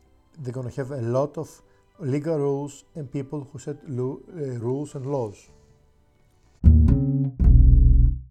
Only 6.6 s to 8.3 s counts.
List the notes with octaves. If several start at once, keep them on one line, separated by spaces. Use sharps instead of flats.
A1 D#2
C#3 C4
D#1 B1